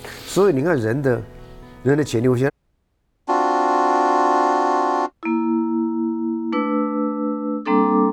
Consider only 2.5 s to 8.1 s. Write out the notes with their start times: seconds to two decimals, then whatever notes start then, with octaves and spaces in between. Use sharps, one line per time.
3.28 C4 D4 F4 F#4
5.23 A#3 E4
6.52 A3 D4 B4 E6
7.66 G3 A#3 C4 D4 A4 D6